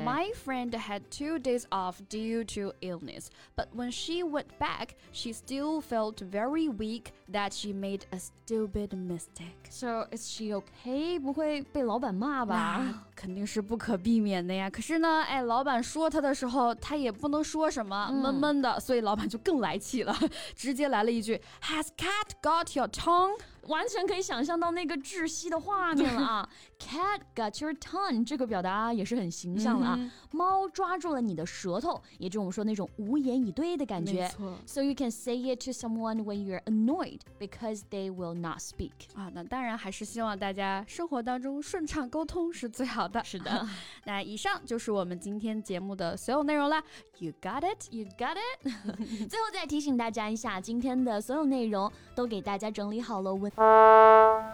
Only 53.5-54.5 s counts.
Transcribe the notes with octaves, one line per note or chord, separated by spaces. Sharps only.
A3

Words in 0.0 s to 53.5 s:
My friend had two days off due to illness, but when she went back, she still felt very weak that she made a stupid mistake. So is she okay？不会被老板骂吧？肯定是不可避免的呀。可是呢，哎，老板说他的时候，他也不能说什么，闷闷的，所以老板就更来气了，直接来了一句：Has cat got your tongue？完全可以想象到那个窒息的画面了啊！Cat got your tongue，这个表达也是很形象了啊。猫抓住了你的舌头，也就是我们说那种无言以对的感觉。So you can say it to someone when you're annoyed because they will not speak。啊，那当然还是希望大家生活当中顺畅沟通是最好的。是的，那以上就是我们今天节目的所有内容啦。You got it, you got it。最后再提醒大家一下，今天的所有内容都给大家整理好了文。